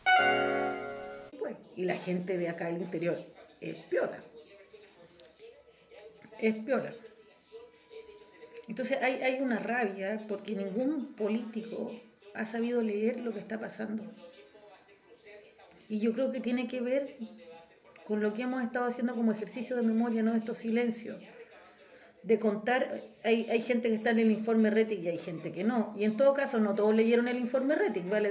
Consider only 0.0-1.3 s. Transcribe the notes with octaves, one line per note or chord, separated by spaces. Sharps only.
F#5
B2 G#3 C#4 F5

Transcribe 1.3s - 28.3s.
pueblo. Y la gente de acá del interior es piola. Es piola. Entonces hay, una rabia porque ningún político ha sabido leer lo que está pasando. Y yo creo que tiene que ver con lo que hemos estado haciendo como ejercicio de memoria, ¿no? Estos silencios. De contar, hay, hay gente que está en el informe RETIC y hay gente que no. Y en todo caso, no todos leyeron el informe RETIC, vale